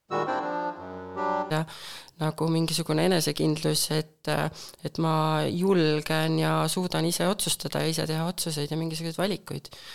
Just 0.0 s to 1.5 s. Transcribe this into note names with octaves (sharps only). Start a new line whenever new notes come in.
A#2 D#3 G3 G#3 F#4 E6
C4 D4 E4 C5 D5 G5
F3 D4
F#2
F#3 G3 D4 G4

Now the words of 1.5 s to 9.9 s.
ja nagu mingisugune enesekindlus, et, et ma julgen ja suudan ise otsustada ja ise teha otsuseid ja mingisuguseid valikuid.